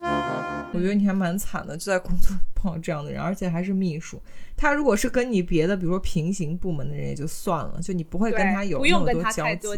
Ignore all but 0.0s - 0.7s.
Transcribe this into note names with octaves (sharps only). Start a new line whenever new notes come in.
D2 F4
C3 D#3
D2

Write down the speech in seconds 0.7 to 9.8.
觉得你还蛮惨的，就在工作碰到这样的人，而且还是秘书。他如果是跟你别的，比如说平行部门的人也就算了，就你不会跟他有不用跟他太多。